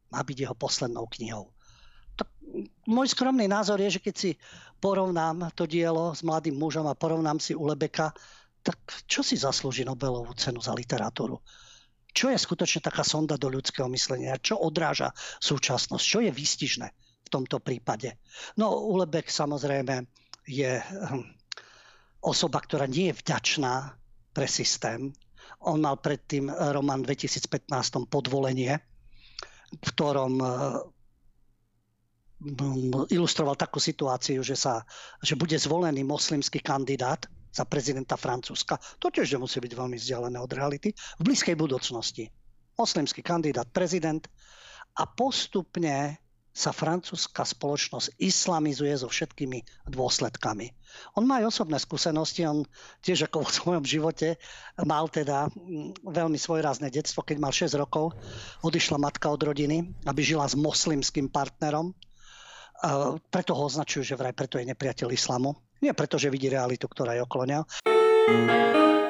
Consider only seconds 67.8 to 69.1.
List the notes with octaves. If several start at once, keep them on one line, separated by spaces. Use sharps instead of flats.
F#4 A4
A#2 G#4
A#3 G#4 F5
D#4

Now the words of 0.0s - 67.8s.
má byť jeho poslednou knihou. To, môj skromný názor je, že keď si porovnám to dielo s mladým mužom a porovnám si Ulebeka, tak čo si zaslúži Nobelovú cenu za literatúru? Čo je skutočne taká sonda do ľudského myslenia? Čo odráža súčasnosť? Čo je výstižné v tomto prípade? No, Ulebek samozrejme je hm, osoba, ktorá nie je vďačná pre systém. On mal predtým román 2015 Podvolenie, v ktorom hm, ilustroval takú situáciu, že, sa, že bude zvolený moslimský kandidát za prezidenta Francúzska. To tiež nemusí byť veľmi vzdialené od reality. V blízkej budúcnosti. Moslimský kandidát, prezident a postupne sa francúzska spoločnosť islamizuje so všetkými dôsledkami. On má aj osobné skúsenosti, on tiež ako v svojom živote mal teda mm, veľmi svojrázne detstvo, keď mal 6 rokov, odišla matka od rodiny, aby žila s moslimským partnerom. Preto ho označujú, že vraj preto je nepriateľ islamu. Nie preto, že vidí realitu, ktorá je okolo neho.